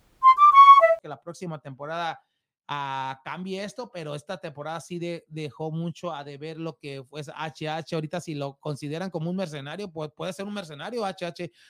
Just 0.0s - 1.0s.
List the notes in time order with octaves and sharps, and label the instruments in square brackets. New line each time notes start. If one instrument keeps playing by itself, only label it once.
[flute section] C6
D6
C#6
E5